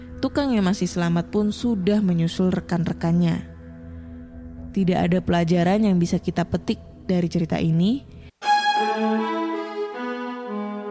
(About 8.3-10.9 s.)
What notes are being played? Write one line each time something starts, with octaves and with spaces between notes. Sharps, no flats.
G#5
A3
E4
G#4
B3
G#3